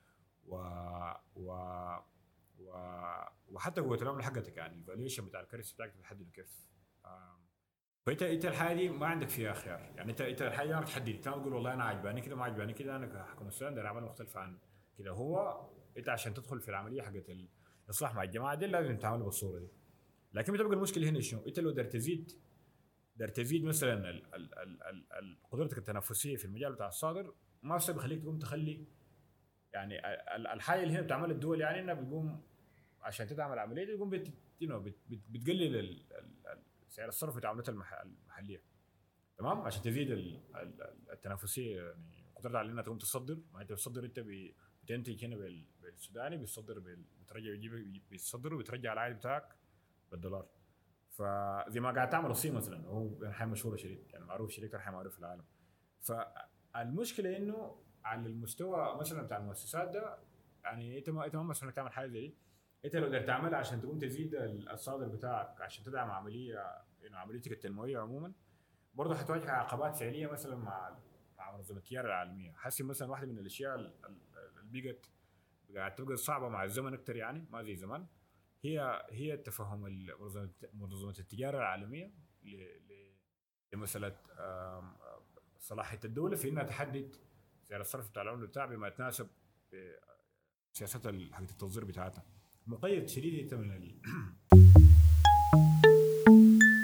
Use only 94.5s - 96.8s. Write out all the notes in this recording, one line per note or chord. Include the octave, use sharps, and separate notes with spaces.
F#2
D#2
G#5
D#3
A4
A3
A6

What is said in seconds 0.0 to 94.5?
و و و وحتى قوه العمله حقتك يعني ال valuation بتاع ال currency بتاعك بتحدده كيف. فإنت إنت الحاجة ما عندك فيها خيار. يعني انت إنت الحاجة ما بتحدد. إنت تقول والله أنا عجباني كده ما عجباني كده أنا كحكم السودان داير اعمل مختلف عن كده. هو إنت عشان تدخل في العملية حقت الإصلاح مع الجماعة دي لازم تعمل بالصورة دي. لكن بتبقى المشكلة هنا شنو؟ إنت لو قدرت تزيد قدرت تزيد مثلا ال- ال- ال- ال- ال- قدرتك التنافسية في المجال بتاع الصادر ما بيخليك تقوم تخلي يعني ال- الحاجة اللي هنا بتعملها الدول يعني إنها بتقوم عشان تدعم العملية دي تقوم بت بتقلل سعر الصرف بتاع المحلية. تمام؟ عشان تزيد ال- ال- التنافسية يعني قدرتها على إنها تقوم تصدر. ما أنت بتصدر أنت بتنتج هنا بال- بالسوداني بيصدر بال- بترجع بيجيب بيصدر وبترجع العائد بتاعك بالدولار. فزي ما قاعد تعمل الصين مثلا هو يعني حاجة مشهوره شديد يعني معروف شركه حاجة معروف في العالم. فالمشكلة إنه على المستوى مثلا بتاع المؤسسات ده يعني أنت ما أنت ما إنك تعمل حاجة زي دي. انت لو قدرت تعملها عشان تقوم تزيد الصادر بتاعك عشان تدعم عمليه يعني عمليتك التنموية عموما برضه حتواجه عقبات فعلية مثلا مع مع منظمه التجاره العالمية. حاسس مثلا واحدة من الأشياء ال- ال- اللي بقت قاعد تبقى صعبة مع الزمن أكثر يعني ما زي زمان هي هي تفهم منظمه التجارة العالمية لمسألة صلاحية الدولة في إنها تحدد سعر الصرف بتاع العملة بتاعها بما يتناسب سياسات حقت التصدير بتاعتها. مقيد شديد انت من ال...